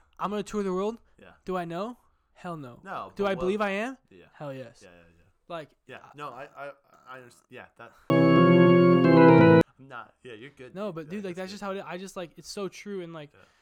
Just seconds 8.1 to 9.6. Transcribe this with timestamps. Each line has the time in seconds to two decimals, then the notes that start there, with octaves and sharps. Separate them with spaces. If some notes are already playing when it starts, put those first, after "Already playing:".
Already playing: C3 E3 C#5
8.36 F3
8.70 C3
9.04 E3 C5
9.17 B4
9.29 A#4
9.38 A2 B4